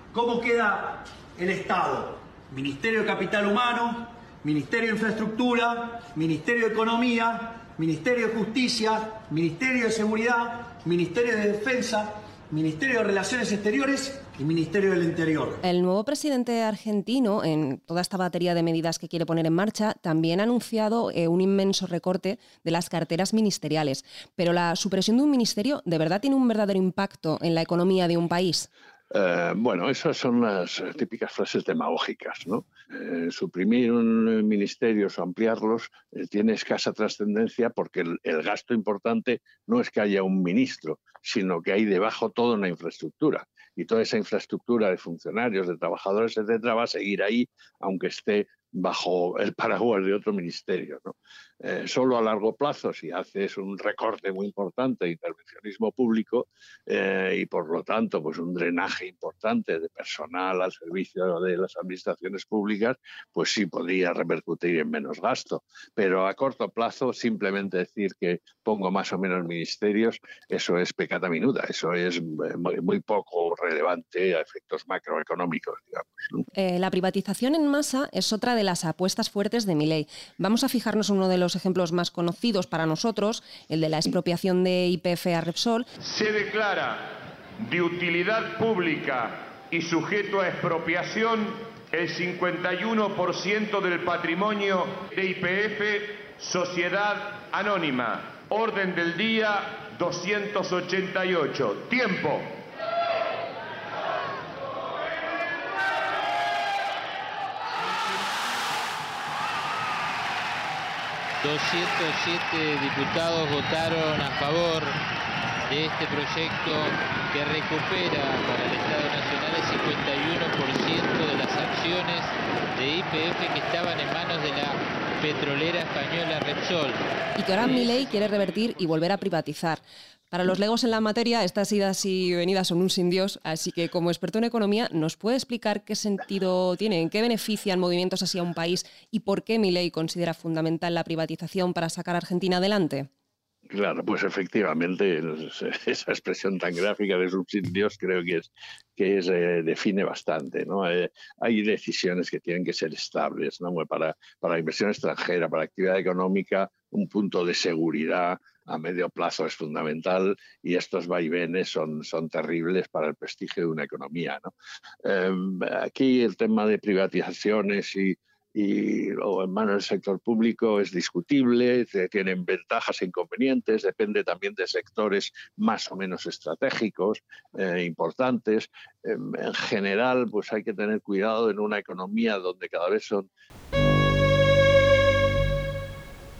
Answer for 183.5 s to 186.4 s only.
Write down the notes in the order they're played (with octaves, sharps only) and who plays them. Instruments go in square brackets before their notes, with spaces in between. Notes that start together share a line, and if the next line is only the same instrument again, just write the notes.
[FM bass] G1 [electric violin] C#5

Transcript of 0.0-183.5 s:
¿Cómo queda el Estado? Ministerio de Capital Humano, Ministerio de Infraestructura, Ministerio de Economía, Ministerio de Justicia, Ministerio de Seguridad, Ministerio de Defensa, Ministerio de Relaciones Exteriores y Ministerio del Interior. El nuevo presidente argentino, en toda esta batería de medidas que quiere poner en marcha, también ha anunciado eh, un inmenso recorte de las carteras ministeriales. Pero la supresión de un ministerio, ¿de verdad tiene un verdadero impacto en la economía de un país? Eh, bueno, esas son las típicas frases demagógicas, ¿no? Eh, suprimir un ministerio o ampliarlos tiene escasa trascendencia porque el, gasto importante no es que haya un ministro, sino que hay debajo toda una infraestructura. Y toda esa infraestructura de funcionarios, de trabajadores, etcétera, va a seguir ahí, aunque esté bajo el paraguas de otro ministerio. ¿no? Eh, solo a largo plazo, si haces un recorte muy importante de intervencionismo público eh, y por lo tanto pues un drenaje importante de personal al servicio de las administraciones públicas, pues sí podría repercutir en menos gasto. Pero a corto plazo, simplemente decir que pongo más o menos ministerios, eso es pecata minuta, eso es eh, muy, poco relevante a efectos macroeconómicos, digamos. la privatización en masa es otra de las apuestas fuertes de mi ley. Vamos a fijarnos uno de los ejemplos más conocidos para nosotros, el de la expropiación de IPF a Repsol. Se declara de utilidad pública y sujeto a expropiación el 51% del patrimonio de IPF Sociedad Anónima. Orden del día 288. Tiempo. 207 diputados votaron a favor de este proyecto que recupera para el Estado Nacional el 51% de las acciones de IPF que estaban en manos de la petrolera española Repsol. Y que ahora Milei quiere revertir y volver a privatizar. Para los legos en la materia, estas idas y venidas son un sin Dios, así que como experto en economía, ¿nos puede explicar qué sentido tiene, en qué benefician movimientos así a un país y por qué mi ley considera fundamental la privatización para sacar a Argentina adelante? Claro, pues efectivamente esa expresión tan gráfica de subsidios creo que es que eh, define bastante. Eh, hay decisiones que tienen que ser estables ¿no? para, para la inversión extranjera, para la actividad económica, un punto de seguridad a medio plazo es fundamental y estos vaivenes son, son terribles para el prestigio de una economía. Em, aquí el tema de privatizaciones y, y o en manos del sector público es discutible, tienen ventajas e inconvenientes, depende también de sectores más o menos estratégicos, eh, importantes. Em, en general, pues hay que tener cuidado en una economía donde cada vez son